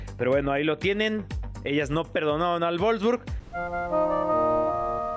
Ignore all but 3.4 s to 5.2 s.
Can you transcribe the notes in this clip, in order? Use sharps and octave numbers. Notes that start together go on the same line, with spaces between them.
F3 F5
F5
D#4 D#5
D5
A#2 D#5
A#3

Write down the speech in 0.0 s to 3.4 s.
Pero bueno, ahí lo tienen. Ellas no perdonaron al Wolfsburg.